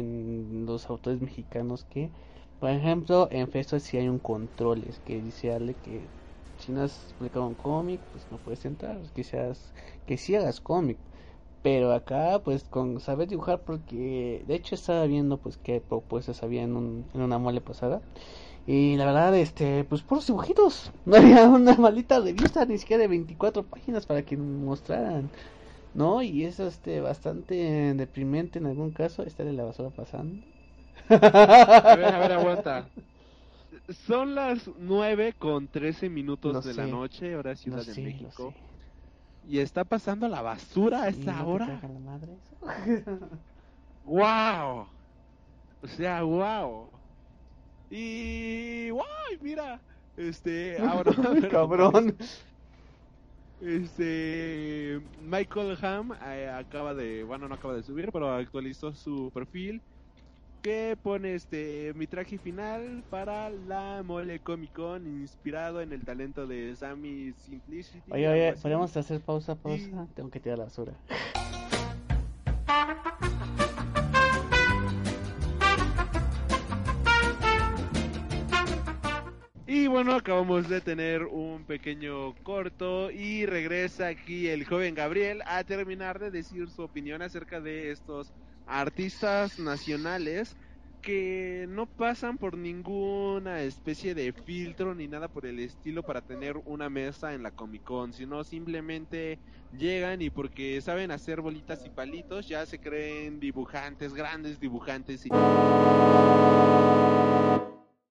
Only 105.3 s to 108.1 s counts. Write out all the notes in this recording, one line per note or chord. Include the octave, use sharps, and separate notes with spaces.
G#2 D3 B3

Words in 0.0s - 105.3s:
en los autores mexicanos que por ejemplo en Festo si hay un control es que dice Ale que si no has publicado un cómic pues no puedes entrar seas que si hagas cómic. Pero acá pues con saber dibujar porque de hecho estaba viendo pues qué propuestas había en, un, en una mole pasada y la verdad, este, pues puros dibujitos. No había una maldita revista, ni siquiera de 24 páginas para que mostraran. ¿No? Y eso, este, bastante deprimente en algún caso. Estar en la basura pasando. A ver, a ver, aguanta. Son las 9 con 13 minutos de la noche, ahora Ciudad de México. Y está pasando la basura a esa hora. ¡Wow! O sea, wow. Y. ¡Guay! Mira. Este. Ahora. Cabrón. Este. Michael Ham eh, acaba de. Bueno, no acaba de subir, pero actualizó su perfil. Que pone este. Mi traje final para la Mole Comic Con. Inspirado en el talento de Sammy Simplicity. Oye, oye, ¿podemos hacer pausa, pausa? Tengo que tirar la basura. Bueno, acabamos de tener un pequeño corto y regresa aquí el joven Gabriel a terminar de decir su opinión acerca de estos artistas nacionales que no pasan por ninguna especie de filtro ni nada por el estilo para tener una mesa en la Comic Con, sino simplemente llegan y porque saben hacer bolitas y palitos ya se creen dibujantes, grandes dibujantes e